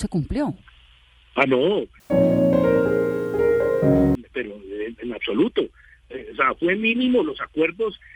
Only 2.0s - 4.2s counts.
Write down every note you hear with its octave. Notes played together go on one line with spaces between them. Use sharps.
A#2 F3 C4 D#4 C#5
C#5
C5
A#4
A#4
G#4
G#4
A#4
C5
C#2 C#3 F#3 C#4 D#5